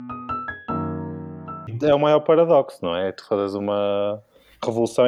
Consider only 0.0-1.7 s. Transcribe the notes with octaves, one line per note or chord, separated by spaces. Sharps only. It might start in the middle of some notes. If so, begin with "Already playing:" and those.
Already playing: B2
D#6
E6
G#6
F#2 D#3 A#3 E6
E6